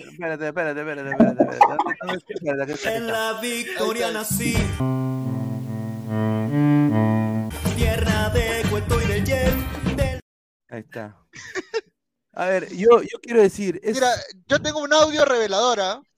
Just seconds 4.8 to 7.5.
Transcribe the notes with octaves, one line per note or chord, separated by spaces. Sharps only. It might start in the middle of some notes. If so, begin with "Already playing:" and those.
Already playing: C3
A2
A2
A2
D3
A2